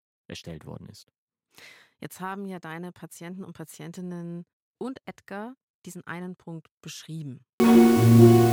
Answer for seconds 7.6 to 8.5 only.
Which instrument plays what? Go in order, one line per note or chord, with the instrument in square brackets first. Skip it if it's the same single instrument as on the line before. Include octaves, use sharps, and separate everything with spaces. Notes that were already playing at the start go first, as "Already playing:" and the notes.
Already playing: [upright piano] A#3 [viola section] F#4
[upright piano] F4
A#2
[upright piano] F4 [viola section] F#4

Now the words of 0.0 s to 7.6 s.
erstellt worden ist. Jetzt haben ja deine Patienten und Patientinnen und Edgar diesen einen Punkt beschrieben.